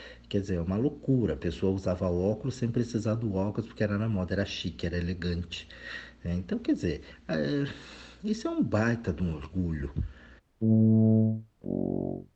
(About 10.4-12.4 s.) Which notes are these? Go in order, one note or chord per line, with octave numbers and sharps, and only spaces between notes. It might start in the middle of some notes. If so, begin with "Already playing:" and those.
A2
F#1